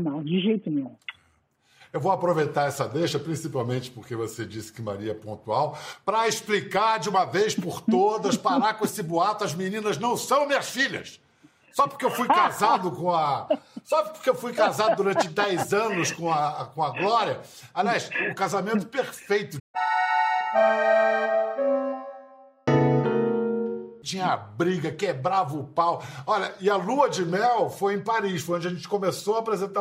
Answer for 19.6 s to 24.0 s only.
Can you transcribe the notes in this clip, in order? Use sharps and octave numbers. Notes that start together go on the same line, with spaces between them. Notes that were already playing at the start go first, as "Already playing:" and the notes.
F#5 A5 A#5 E6
A3 D#5 E5 G5
C4 C#5
C#3 B3 E4 A4 D#5 A5
A3 F#4 A#4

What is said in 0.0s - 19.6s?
não, de jeito nenhum. Eu vou aproveitar essa deixa, principalmente porque você disse que Maria é pontual, para explicar de uma vez por todas, parar com esse boato: as meninas não são minhas filhas. Só porque eu fui casado com a. Só porque eu fui casado durante 10 anos com a, com a Glória. Aliás, o casamento perfeito,